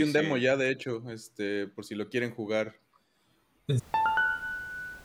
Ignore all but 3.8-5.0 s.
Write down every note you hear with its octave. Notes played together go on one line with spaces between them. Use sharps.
A5
F6
F#6